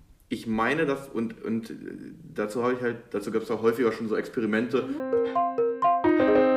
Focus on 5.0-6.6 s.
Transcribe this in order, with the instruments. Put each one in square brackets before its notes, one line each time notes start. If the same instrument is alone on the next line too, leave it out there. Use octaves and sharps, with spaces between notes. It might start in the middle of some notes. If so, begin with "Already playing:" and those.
Already playing: [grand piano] C4
[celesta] A#4
F5 C6
A#4
F5 C6
[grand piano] D#4 [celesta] F4
[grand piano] C4
[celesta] G#4 D#5
[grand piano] C4